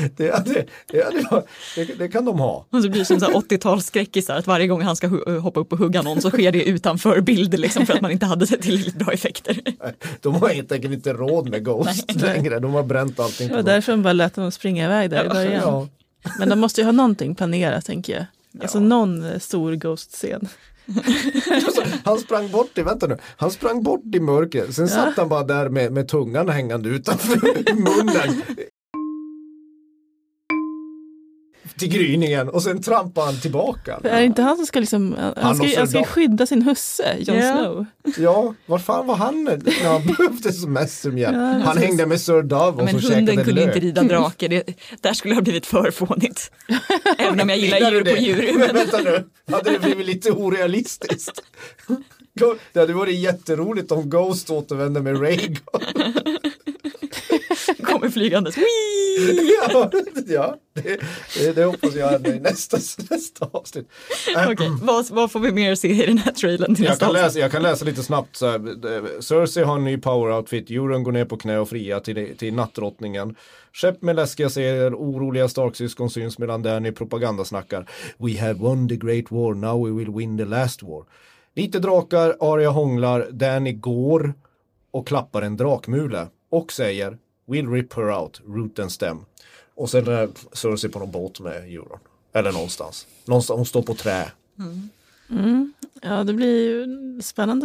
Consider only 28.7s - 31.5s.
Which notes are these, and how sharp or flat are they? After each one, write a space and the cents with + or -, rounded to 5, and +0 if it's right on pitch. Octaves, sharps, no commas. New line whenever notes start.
D#4 -25
D#4 +0